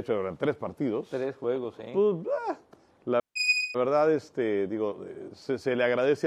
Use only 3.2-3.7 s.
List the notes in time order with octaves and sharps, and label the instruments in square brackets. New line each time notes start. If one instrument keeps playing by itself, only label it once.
[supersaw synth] D#7